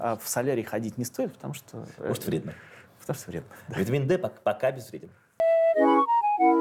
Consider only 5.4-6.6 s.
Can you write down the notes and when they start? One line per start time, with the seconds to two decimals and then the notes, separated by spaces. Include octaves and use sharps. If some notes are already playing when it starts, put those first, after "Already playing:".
Already playing: E5
5.75 C#4 E4 G#4 B4 D#5
5.86 B5
5.96 C#6
6.07 A#5
6.22 G#5
6.38 C#4 E4 A#4 F#5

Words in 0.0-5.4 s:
А в солярий ходить не стоит, потому что... Может, вредно. Потому что вредно. Витамин D пока безвреден.